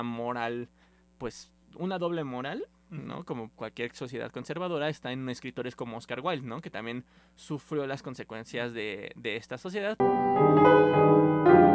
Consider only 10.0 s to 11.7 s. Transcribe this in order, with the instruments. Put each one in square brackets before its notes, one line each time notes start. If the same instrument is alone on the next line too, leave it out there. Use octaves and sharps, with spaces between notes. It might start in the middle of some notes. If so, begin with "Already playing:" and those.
Already playing: [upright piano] C3 G3 B3 G4
G2 D#3 G3 G#4
G#4
B4
G2 D#3 G3 G#4
F4
F2 D3 F3 G#3 G4